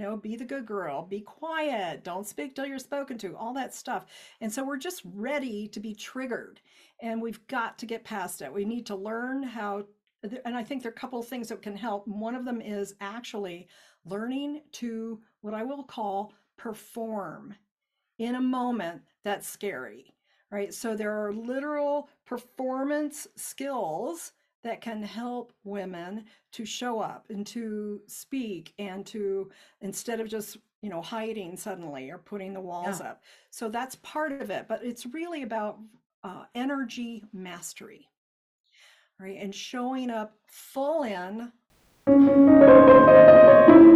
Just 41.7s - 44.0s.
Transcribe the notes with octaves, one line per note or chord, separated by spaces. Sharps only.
C#4
C#4
D#4
C#5
C5
C5
D#5
D#5
C#5
E4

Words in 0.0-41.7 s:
know be the good girl be quiet don't speak till you're spoken to all that stuff and so we're just ready to be triggered and we've got to get past it. We need to learn how and i think there are a couple of things that can help. One of them is actually learning to what i will call perform in a moment that's scary, right? So there are literal performance skills that can help women to show up and to speak and to instead of just you know hiding suddenly or putting the walls Yeah. up so that's part of it but it's really about uh, energy mastery right and showing up full in